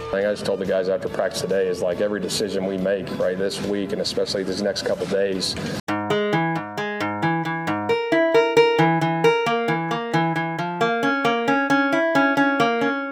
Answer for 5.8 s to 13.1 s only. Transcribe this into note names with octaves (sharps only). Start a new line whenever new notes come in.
G#2
G#3
E3
G#2
G#3
G#2
E3
E3
G#2
A#4
E4
A#4
A#4
E3
E3
A#4
A#3
E3
A#3
E3
E3
F3
A#3
C#4
A#3
C#4
C#4
E4
C#4
C#4
A#3
C#4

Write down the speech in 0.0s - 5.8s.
I I just told the guys after practice today is like every decision we make right this week and especially these next couple days